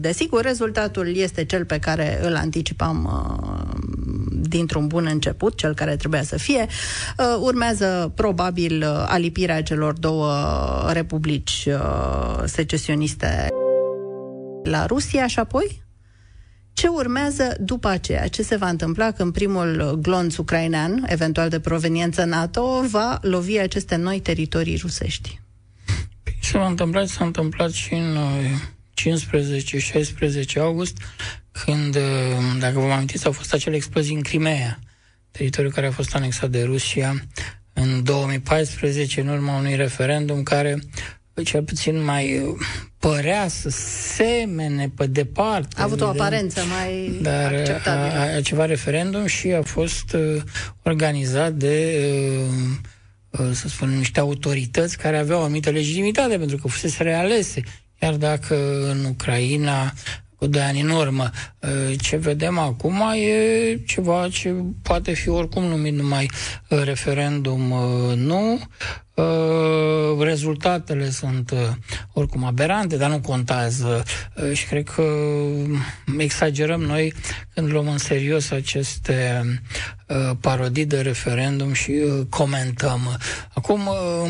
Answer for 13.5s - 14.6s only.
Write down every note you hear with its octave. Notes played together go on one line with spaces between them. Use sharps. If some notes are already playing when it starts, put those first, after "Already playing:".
Already playing: C3 G3 C4 C5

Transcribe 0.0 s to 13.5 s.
Desigur, rezultatul este cel pe care îl anticipam uh, dintr-un bun început, cel care trebuia să fie. Uh, urmează probabil uh, alipirea celor două republici uh, secesioniste